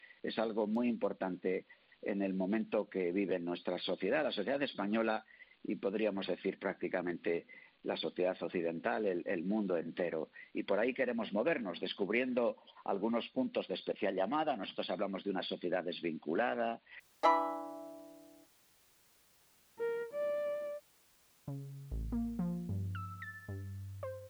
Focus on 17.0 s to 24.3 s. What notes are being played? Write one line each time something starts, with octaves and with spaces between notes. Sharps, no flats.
E3 D4 E5 B5
A#4
D5
C#3
A1
A#3
F3
G2
E6
A6
G2
C5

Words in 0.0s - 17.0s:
es algo muy importante en el momento que vive nuestra sociedad, la sociedad española y podríamos decir prácticamente la sociedad occidental, el, mundo entero. Y por ahí queremos movernos, descubriendo algunos puntos de especial llamada. Nosotros hablamos de una sociedad desvinculada,